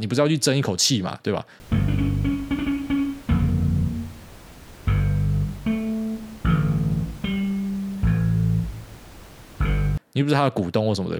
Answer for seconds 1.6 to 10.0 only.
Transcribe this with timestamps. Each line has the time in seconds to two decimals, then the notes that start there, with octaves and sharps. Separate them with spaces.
1.72 G1 G2 D3 A3
1.88 D4
1.98 C#4
2.24 C#4
2.51 C#4
2.59 D4
2.66 C#4
2.90 C#4
3.29 G1 F2 C#3 A#3
4.87 G1 G2 D3
5.66 A3
6.44 A1 G2 D3
7.24 G3
8.03 A1 A2
9.60 G1 G2 D3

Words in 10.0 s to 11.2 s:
你不是他的股东或什么的。